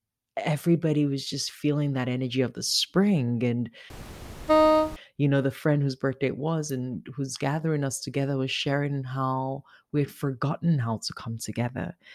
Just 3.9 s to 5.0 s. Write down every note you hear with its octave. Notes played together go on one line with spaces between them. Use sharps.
D#4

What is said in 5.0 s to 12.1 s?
you know the friend whose birthday it was and who's gathering us together was sharing how we had forgotten how to come together.